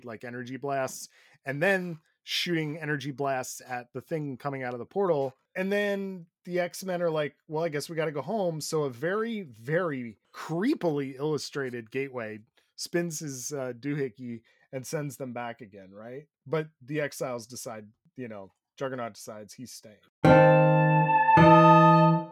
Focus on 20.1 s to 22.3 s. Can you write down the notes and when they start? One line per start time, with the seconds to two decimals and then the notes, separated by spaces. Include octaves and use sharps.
20.25 D#3 C4 A5
21.37 E3 D#5